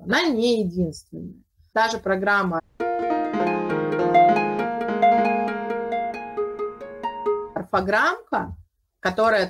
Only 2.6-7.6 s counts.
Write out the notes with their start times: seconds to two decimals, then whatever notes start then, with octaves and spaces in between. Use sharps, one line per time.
2.80 F4 A#4
2.99 F4 A#4
3.10 D#4
3.24 F5
3.33 G#3
3.40 F3
3.47 G#5
3.69 D#3 A#4
3.92 A#4
3.99 F3
4.14 F5
4.29 G#3
4.36 G#5
4.58 A#3 A#4
4.81 A#4
4.88 G#3
5.02 F5
5.11 A#3
5.18 G#3
5.25 G#5
5.47 A#3 A#4
5.70 A#4
5.92 F5
6.14 G#5
6.37 G#4
6.59 G#4
6.81 C#5
7.03 A#5
7.26 G#4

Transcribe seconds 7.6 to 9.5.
«Орфограммка», которая